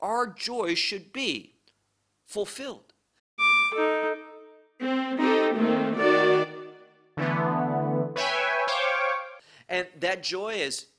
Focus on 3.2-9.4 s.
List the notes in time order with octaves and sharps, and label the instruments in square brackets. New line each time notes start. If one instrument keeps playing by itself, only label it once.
[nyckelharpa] D6
D#4 A4
[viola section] C4
C4 D#4 G4 A4
D#3 A3 A#3 C4
D#3 F#4 D5
[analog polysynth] D3 E3 A3 B3
B4 C#5 E5 G5 G#5
C5 C#5 F5 G5 C#6 D6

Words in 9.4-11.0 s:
And that joy is